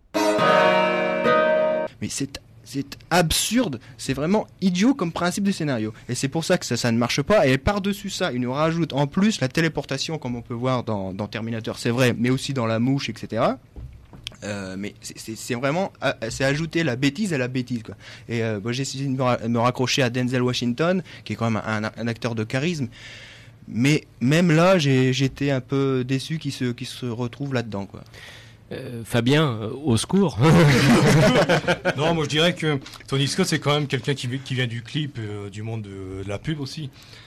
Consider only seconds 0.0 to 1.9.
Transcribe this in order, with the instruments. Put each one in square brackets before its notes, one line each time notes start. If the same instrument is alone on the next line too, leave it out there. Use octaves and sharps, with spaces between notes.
[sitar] G#2 D#4 E5
[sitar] A#2 D#3 F#3 [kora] D#4
[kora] D#4 B4 D#5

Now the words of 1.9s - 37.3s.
Mais c'est c'est absurde, c'est vraiment idiot comme principe de scénario. Et c'est pour ça que ça, ne marche pas. Et par-dessus ça, il nous rajoute en plus la téléportation, comme on peut voir dans, Terminator, c'est vrai, mais aussi dans La Mouche, etc. Euh, mais c'est vraiment c'est ajouter la bêtise à la bêtise. Et euh, j'ai essayé de me, raccrocher à Denzel Washington qui est quand même un, acteur de charisme mais même là, j'étais un peu déçu qu'il se, retrouve là-dedans. Euh, Fabien, euh, au secours. non, moi je dirais que Tony Scott c'est quand même quelqu'un qui, qui, vient du clip, euh, du monde de, la pub aussi.